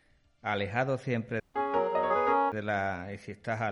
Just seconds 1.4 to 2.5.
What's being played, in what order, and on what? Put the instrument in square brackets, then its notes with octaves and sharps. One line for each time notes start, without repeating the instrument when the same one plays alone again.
[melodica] C#4 [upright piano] G#4
[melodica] F#3 [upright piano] A#4
[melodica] F#3 [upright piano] D#5
[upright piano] C#5
[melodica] G#4
[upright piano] B4
[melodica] C#4 [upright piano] A#4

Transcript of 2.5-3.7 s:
de la... Y si estás a